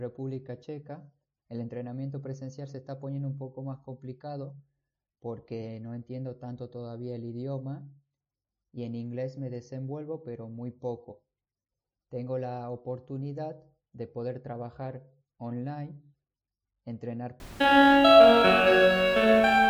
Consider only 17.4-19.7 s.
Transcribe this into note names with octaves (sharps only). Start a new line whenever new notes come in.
C#4
E5
A#3
F#3
C#5
A3
G5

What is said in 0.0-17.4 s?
República Checa, el entrenamiento presencial se está poniendo un poco más complicado porque no entiendo tanto todavía el idioma y en inglés me desenvuelvo pero muy poco. Tengo la oportunidad de poder trabajar online entrenar